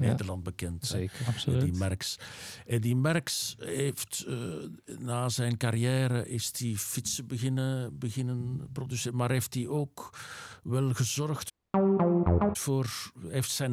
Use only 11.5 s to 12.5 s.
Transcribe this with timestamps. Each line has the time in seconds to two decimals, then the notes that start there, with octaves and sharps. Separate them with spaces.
11.74 G3
11.99 F3
12.26 F2
12.41 G#3